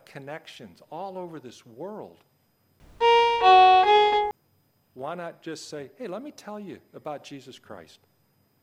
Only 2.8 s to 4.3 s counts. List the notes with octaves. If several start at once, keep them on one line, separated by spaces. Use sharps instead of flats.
A#4
F#4
G#4